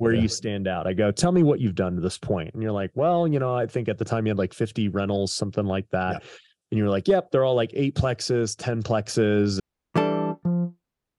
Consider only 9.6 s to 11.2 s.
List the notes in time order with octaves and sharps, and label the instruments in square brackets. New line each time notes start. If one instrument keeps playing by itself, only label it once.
[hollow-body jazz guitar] E3 G3 D4 A4
[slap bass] F3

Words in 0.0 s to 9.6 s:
where yeah. you stand out. I go, tell me what you've done to this point. And you're like, well, you know, I think at the time you had like 50 rentals, something like that. Yeah. And you're like, yep, they're all like eight plexes, 10 plexes.